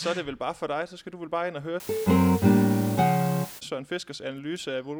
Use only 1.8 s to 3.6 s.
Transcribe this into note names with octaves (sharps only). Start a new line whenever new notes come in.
A4
F#2 F#3 A#3 C4 A#4
A2 G3 A#3 D4
C#3 F3 F4 F#5